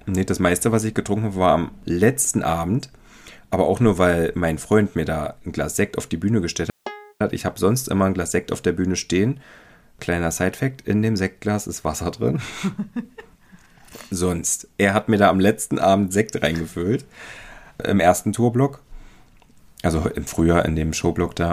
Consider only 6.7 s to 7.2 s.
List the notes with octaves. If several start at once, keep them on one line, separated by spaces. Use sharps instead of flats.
G#4